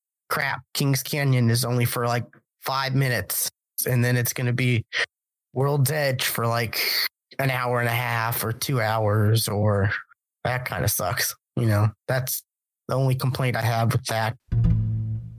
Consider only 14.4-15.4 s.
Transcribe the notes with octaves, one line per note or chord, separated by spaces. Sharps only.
A#2
F3
E3
A2